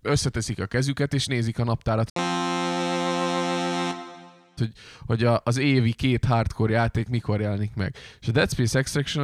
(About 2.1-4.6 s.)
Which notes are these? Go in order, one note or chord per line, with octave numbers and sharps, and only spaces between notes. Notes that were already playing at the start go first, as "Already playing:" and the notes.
F3 C4